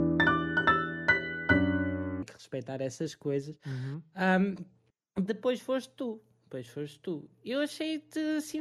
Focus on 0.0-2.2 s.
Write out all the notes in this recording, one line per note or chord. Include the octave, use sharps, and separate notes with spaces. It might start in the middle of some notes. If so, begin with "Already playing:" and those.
Already playing: E2 E3 D4
A6
D6 F#6
F#6
E6 A6
F#6 B6
F#2 F#3 D4 F#6 B6